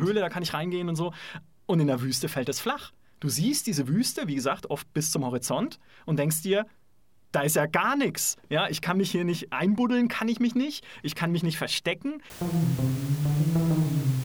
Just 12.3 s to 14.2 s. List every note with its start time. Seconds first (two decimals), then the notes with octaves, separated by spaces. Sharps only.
12.41 F3
12.48 E3
12.63 C3
12.79 C3
12.94 C#3
13.09 D3
13.25 D3
13.40 E3
13.55 E3
13.71 D#3
13.86 C#3
14.02 C3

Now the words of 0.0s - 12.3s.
eine Höhle, da kann ich reingehen und so. Und in der Wüste fällt es flach. Du siehst diese Wüste, wie gesagt, oft bis zum Horizont und denkst dir, da ist ja gar nichts. Ja, ich kann mich hier nicht einbuddeln, kann ich mich nicht. Ich kann mich nicht verstecken.